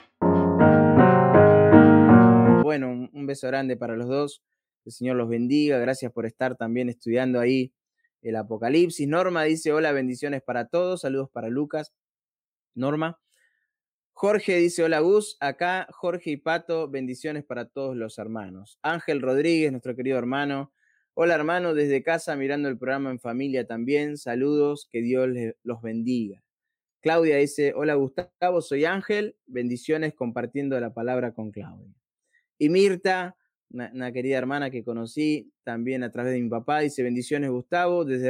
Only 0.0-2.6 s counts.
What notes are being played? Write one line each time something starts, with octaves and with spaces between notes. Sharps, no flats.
F#2 F3 G#3
G#2 D#3 A#3
C3 F#3 C4
G#2 D#3 G#3
G#2 D#3 A#3
A#2 F#3 A#3
F3 A#3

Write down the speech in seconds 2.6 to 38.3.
Bueno, un, beso grande para los dos, el Señor los bendiga, gracias por estar también estudiando ahí el Apocalipsis. Norma dice, hola, bendiciones para todos, saludos para Lucas. Norma. Jorge dice, hola Gus, acá Jorge y Pato, bendiciones para todos los hermanos. Ángel Rodríguez, nuestro querido hermano. Hola hermano, desde casa mirando el programa en familia también, saludos, que Dios los bendiga. Claudia dice, hola Gustavo, soy Ángel, bendiciones compartiendo la palabra con Claudia. Y Mirta, una, querida hermana que conocí también a través de mi papá, dice, bendiciones Gustavo, desde